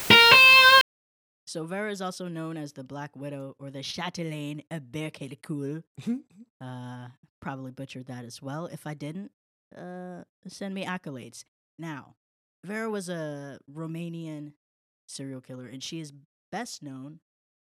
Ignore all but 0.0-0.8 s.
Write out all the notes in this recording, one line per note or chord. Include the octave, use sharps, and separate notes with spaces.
A#4
C5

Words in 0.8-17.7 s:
So Vera is also known as the Black Widow or the Chatelaine Berkeley uh, probably butchered that as well. If I didn't, uh, send me accolades. Now, Vera was a Romanian serial killer, and she is best known